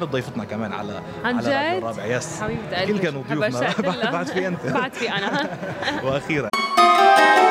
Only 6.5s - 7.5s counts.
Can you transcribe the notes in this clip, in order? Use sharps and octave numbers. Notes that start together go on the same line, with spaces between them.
C#6
F4 D#6
G4 E5
D#4 C5 G#5
F#4 A4